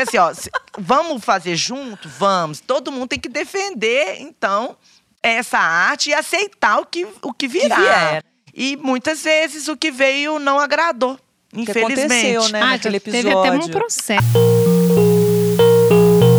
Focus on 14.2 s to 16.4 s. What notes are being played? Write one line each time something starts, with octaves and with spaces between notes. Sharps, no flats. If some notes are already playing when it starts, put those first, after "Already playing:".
Already playing: A#2
F3 A#4
F3
A#4
A#2 G#4
F3
A#2 A#4
F3 G#4
B2 A#4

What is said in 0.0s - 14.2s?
é assim, ó, vamos fazer junto, vamos. Todo mundo tem que defender, então, essa arte e aceitar o que o que virá. Que e muitas vezes o que veio não agradou Que Infelizmente. aconteceu, né, Ah, naquele teve até um episódio. processo